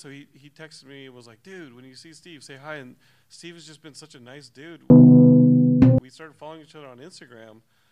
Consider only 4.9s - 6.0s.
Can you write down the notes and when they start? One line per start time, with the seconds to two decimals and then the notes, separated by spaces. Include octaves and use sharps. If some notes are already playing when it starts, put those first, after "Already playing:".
Already playing: C3 D#3 G3 B3
5.82 B2 C4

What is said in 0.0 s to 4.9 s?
So he he texted me and was like, "Dude, when you see Steve, say hi." And Steve has just been such a nice dude.